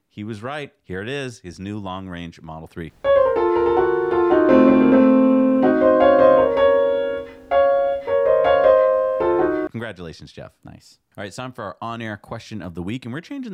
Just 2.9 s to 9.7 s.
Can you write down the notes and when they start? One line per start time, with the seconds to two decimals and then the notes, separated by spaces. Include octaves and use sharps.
3.04 C#5
3.16 C5
3.25 A#4
3.36 F4 A4
3.56 A#4
3.66 A4
3.77 F#4 A#4
4.11 F4 A4
4.30 D#4 F#4
4.49 A3 C4
4.68 C4
4.80 A#3
4.92 A3 C4
5.62 D#4 F#4
5.81 C5 D#5
6.00 C#5 F5
6.19 C5 D#5
6.38 A#4 C#5
6.57 A#4 C#5
7.51 C#5 F5
8.07 A#4 C#5
8.26 C5 D#5
8.44 C#5 F5
8.64 C5 D#5
9.20 F4 A4
9.39 D#4 F#4